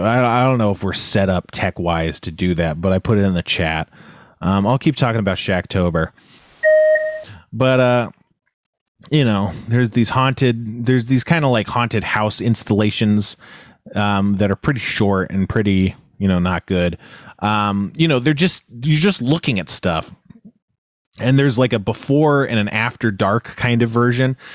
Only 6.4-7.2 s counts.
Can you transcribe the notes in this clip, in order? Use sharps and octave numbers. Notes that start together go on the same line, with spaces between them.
D#5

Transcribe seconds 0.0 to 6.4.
I, I don't know if we're set up tech wise to do that, but I put it in the chat. Um, I'll keep talking about Shaqtober,